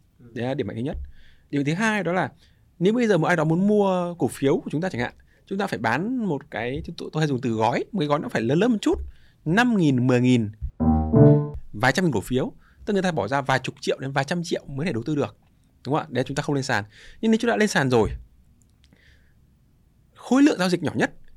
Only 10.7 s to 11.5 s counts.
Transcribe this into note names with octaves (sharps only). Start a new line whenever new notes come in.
D#2
D3 A3